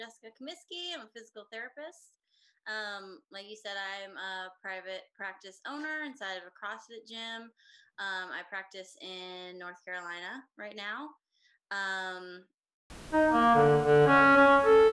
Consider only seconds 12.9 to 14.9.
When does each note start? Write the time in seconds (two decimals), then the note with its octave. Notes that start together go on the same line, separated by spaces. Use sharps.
13.13 D#4
13.32 A#3
13.55 D3
13.83 D3
14.07 C#4
14.36 C#4
14.63 A4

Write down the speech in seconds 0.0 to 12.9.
Jessica Comiskey. I'm a physical therapist. Um, like you said, I'm a private practice owner inside of a CrossFit gym. Um, I practice in North Carolina right now. Um,